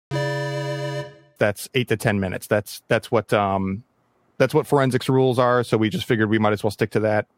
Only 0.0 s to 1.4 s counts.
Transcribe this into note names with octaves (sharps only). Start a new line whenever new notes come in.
C#3 E4 D5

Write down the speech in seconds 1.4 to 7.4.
That's eight to ten minutes. That's that's what um, that's what forensics rules are. So we just figured we might as well stick to that.